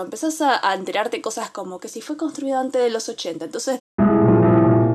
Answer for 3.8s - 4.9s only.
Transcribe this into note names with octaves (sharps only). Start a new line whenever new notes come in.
C2 G#3 G#4
A#2
F3 F4
C2
A#2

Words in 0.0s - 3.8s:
empezás a, a enterarte cosas como que si fue construido antes de los 80, entonces